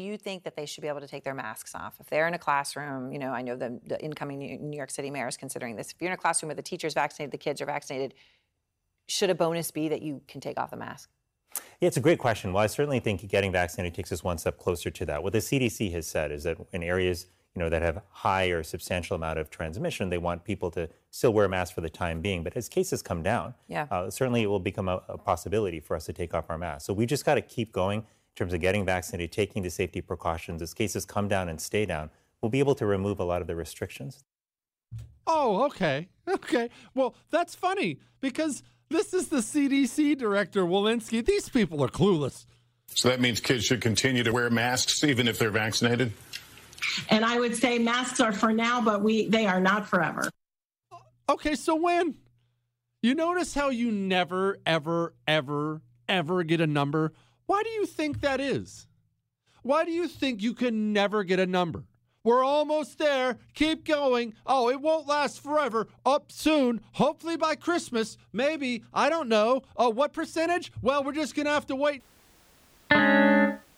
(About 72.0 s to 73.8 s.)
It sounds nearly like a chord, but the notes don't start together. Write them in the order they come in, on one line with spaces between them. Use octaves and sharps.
D4 G#3 C#4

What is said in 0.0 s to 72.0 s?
you think that they should be able to take their masks off if they're in a classroom you know i know the, the incoming new New york city mayor is considering this if you're in a classroom where the teacher's vaccinated the kids are vaccinated should a bonus be that you can take off the mask Yeah, it's a great question. Well, I certainly think getting vaccinated takes us one step closer to that. What the CDC has said is that in areas you know that have high or substantial amount of transmission, they want people to still wear masks for the time being. But as cases come down, Yeah. uh, certainly it will become a, a possibility for us to take off our masks. So we just got to keep going in terms of getting vaccinated, taking the safety precautions. As cases come down and stay down, we'll be able to remove a lot of the restrictions. Oh, okay. Okay. Well, that's funny because this is the CDC director, Walensky. These people are clueless. So that means kids should continue to wear masks even if they're vaccinated? And I would say masks are for now, but we they are not forever. Okay, so when? You notice how you never, ever, ever, ever get a number? Why do you think that is? Why do you think you can never get a number? We're almost there. Keep going. Oh, it won't last forever. Up soon. Hopefully by Christmas. Maybe. I don't know. Oh, what percentage? Well, we're just going to have to wait